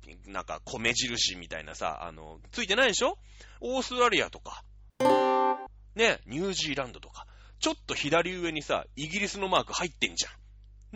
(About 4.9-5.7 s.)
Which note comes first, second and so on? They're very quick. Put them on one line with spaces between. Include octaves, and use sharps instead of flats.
C4 D4 G4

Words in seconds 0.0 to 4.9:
なんか米印みたいなさ、あの、ついてないでしょ？オーストラリアとか、